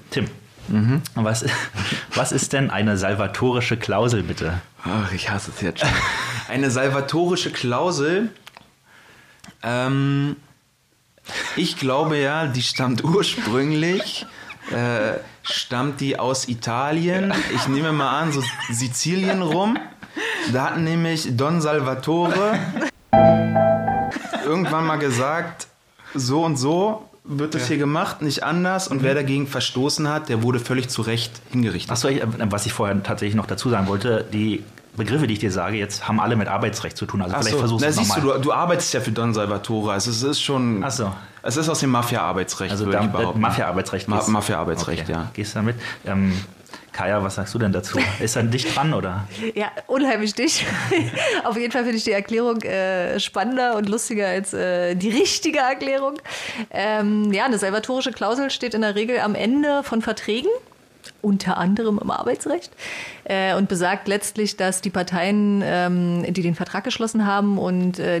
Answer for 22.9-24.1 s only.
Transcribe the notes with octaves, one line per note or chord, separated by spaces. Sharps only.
A2 E3 E5 G5
E5 G5
G5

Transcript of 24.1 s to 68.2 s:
irgendwann mal gesagt, so und so wird das ja. hier gemacht, nicht anders. Und mhm. wer dagegen verstoßen hat, der wurde völlig zu Recht hingerichtet. Achso, was ich vorher tatsächlich noch dazu sagen wollte, die Begriffe, die ich dir sage, jetzt haben alle mit Arbeitsrecht zu tun. Also Ach vielleicht so. versuchst du es nochmal. Du, du arbeitest ja für Don Salvatore. Also es ist schon. Ach so. Es ist aus dem Mafia-Arbeitsrecht. Also da, Mafia-Arbeitsrecht. Ma Mafia-Arbeitsrecht, okay. ja. Gehst du damit? Ähm, Kaya, was sagst du denn dazu? Ist er dicht dran, oder? Ja, unheimlich dicht. Auf jeden Fall finde ich die Erklärung äh, spannender und lustiger als äh, die richtige Erklärung. Ähm, ja, eine salvatorische Klausel steht in der Regel am Ende von Verträgen unter anderem im Arbeitsrecht äh, und besagt letztlich, dass die Parteien, ähm, die den Vertrag geschlossen haben und äh,